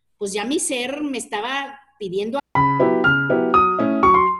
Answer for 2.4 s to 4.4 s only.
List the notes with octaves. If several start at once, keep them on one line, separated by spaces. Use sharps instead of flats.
C#3 B5
F#3 B3 E4 G4
C#3 F6
F#3 B3 E4 G4
F#3 D#6
A3 C#4 E4
F#3 C#6
C6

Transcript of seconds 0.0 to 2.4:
pues ya mi ser me estaba pidiendo